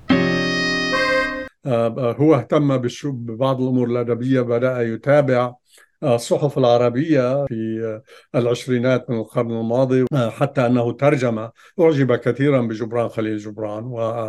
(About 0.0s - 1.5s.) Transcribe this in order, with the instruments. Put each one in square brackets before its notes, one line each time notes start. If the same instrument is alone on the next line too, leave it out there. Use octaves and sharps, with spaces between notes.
[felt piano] C3 F3 [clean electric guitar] C4 D4 C#5 [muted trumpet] D#5
[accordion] C5 [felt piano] C#6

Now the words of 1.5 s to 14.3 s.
هو اهتم ببعض الأمور الأدبية بدأ يتابع الصحف العربية في العشرينات من القرن الماضي حتى أنه ترجم أعجب كثيرا بجبران خليل جبران